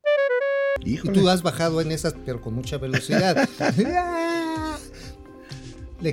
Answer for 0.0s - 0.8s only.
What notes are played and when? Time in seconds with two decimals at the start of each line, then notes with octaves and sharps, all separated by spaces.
0.06 D5
0.17 C#5
0.29 B4
0.40 C#5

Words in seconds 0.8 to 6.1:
Híjole. Y tú has bajado en esas, pero con mucha velocidad. le ¿Eh?